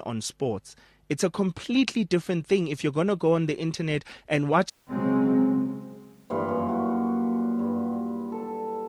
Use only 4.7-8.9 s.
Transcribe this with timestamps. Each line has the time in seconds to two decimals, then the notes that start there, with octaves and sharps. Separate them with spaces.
4.90 C#3 F#3 G#3 C4
6.30 G2 A#2 E3
6.49 F#2
6.69 F#4
7.59 G2
8.32 A4